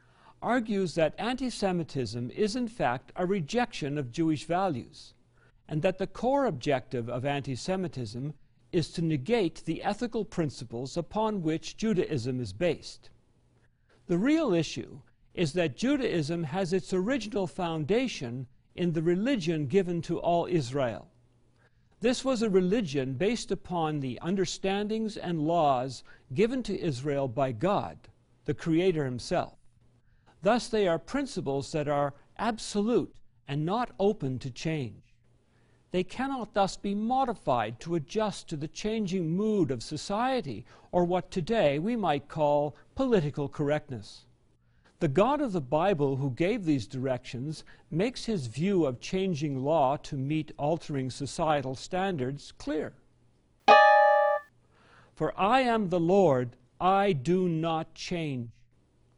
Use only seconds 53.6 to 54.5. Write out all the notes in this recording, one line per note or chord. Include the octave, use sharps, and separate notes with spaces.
D5 D#5 G#5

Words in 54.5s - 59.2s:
For I am the Lord, I do not change.